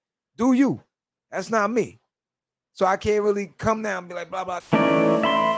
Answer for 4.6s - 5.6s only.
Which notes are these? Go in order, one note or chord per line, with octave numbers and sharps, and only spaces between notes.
E3 A3 C#4 D#4 D5
E5 B5 C6